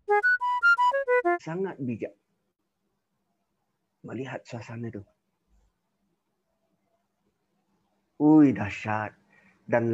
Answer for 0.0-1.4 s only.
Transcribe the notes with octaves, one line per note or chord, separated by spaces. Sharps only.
G#4
F#6
B5
F6
B5
C#5
B4
F4